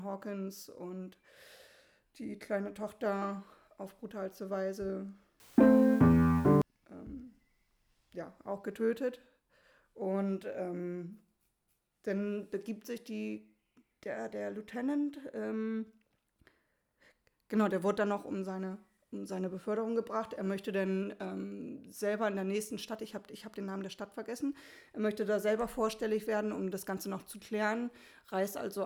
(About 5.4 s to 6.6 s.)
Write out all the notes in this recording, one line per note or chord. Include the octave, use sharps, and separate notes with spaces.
A3 C4
E2
D3 G3